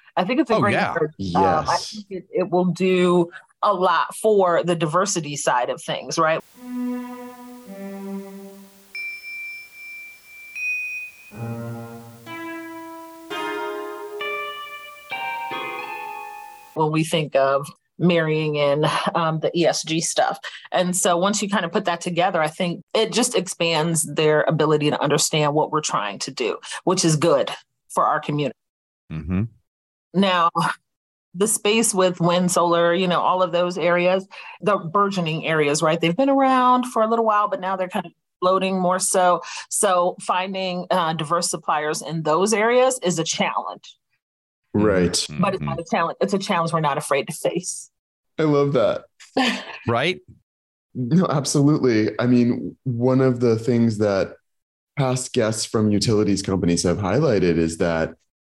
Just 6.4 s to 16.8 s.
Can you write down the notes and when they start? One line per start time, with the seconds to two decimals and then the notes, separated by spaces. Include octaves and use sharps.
6.56 B3
7.68 G3
8.95 D7
10.56 D#7
11.32 A#2
12.26 E4
13.30 D#4 F4 G#4
14.21 D5
15.11 C5 G5 A#5
15.51 F4 G#4 B4 C#6 D#6
15.79 G#5 A5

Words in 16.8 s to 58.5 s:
When we think of marrying in um, the ESG stuff. And so once you kind of put that together, I think it just expands their ability to understand what we're trying to do, which is good for our community. Mm-hmm. Now, the space with wind, solar, you know, all of those areas, the burgeoning areas, right? They've been around for a little while, but now they're kind of floating more so. So finding uh, diverse suppliers in those areas is a challenge, Right. but it's not a challenge. It's a challenge we're not afraid to face. I love that. right. No, absolutely. I mean, one of the things that past guests from utilities companies have highlighted is that